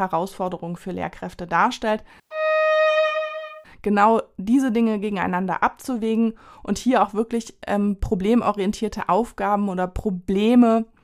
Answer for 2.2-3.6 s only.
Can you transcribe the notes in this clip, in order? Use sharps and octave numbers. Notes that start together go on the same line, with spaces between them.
D#5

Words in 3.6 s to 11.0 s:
genau diese Dinge gegeneinander abzuwägen und hier auch wirklich ähm, problemorientierte Aufgaben oder Probleme,